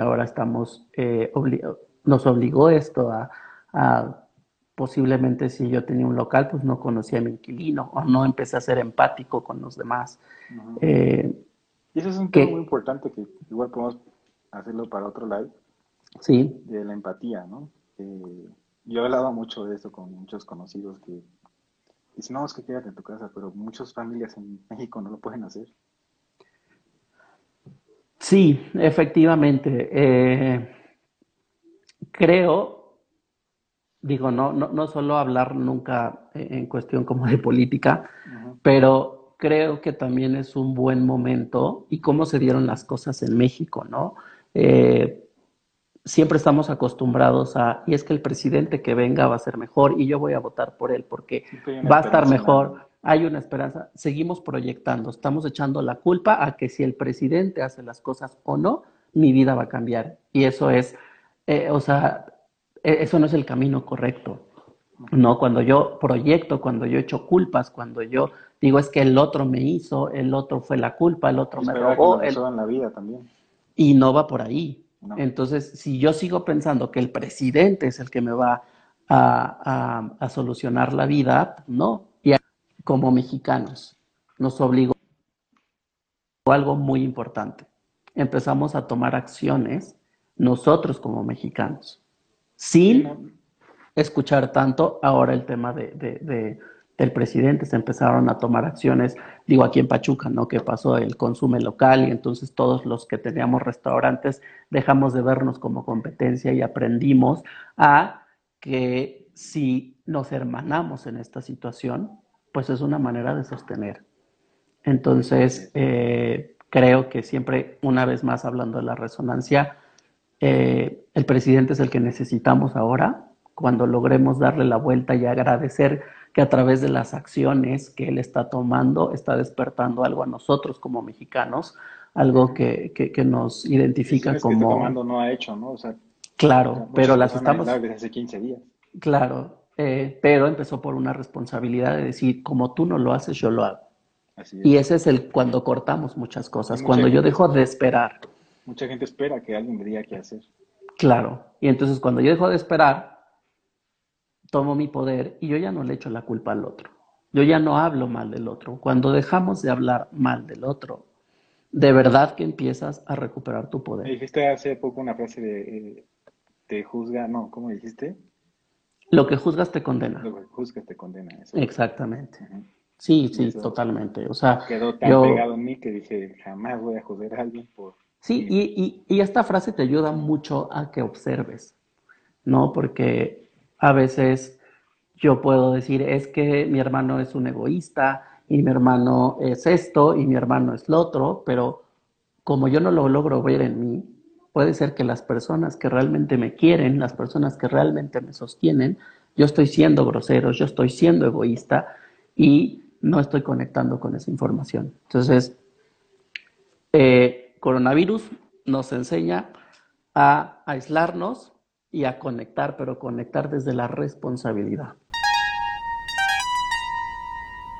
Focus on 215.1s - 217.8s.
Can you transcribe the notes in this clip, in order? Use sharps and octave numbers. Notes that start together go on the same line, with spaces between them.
A#5
G#5
A#5
A#5
G5
G#5
B5
B5
A#5